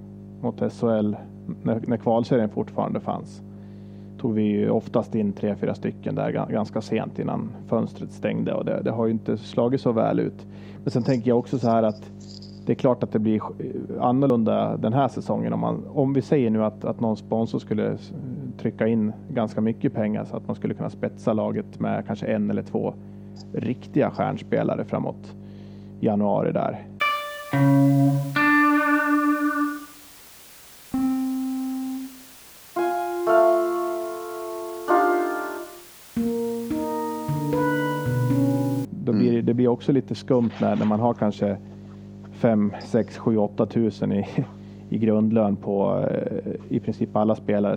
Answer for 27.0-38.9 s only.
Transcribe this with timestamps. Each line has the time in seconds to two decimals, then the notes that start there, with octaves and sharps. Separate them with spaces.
27.01 D5
27.53 C#3
28.36 D4
30.94 C4
32.76 F4 G#5
33.27 A3 F5
34.88 D4 D#4 F4 G4
36.17 A#3
36.71 D#4
37.28 D3
37.53 B4
38.06 B2
38.30 C#4